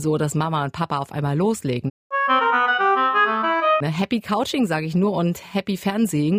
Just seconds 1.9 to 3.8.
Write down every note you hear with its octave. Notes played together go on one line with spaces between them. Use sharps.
C#5
C4
A#4
B3
F#5
G4
C4
G#4
A3
E4
D#5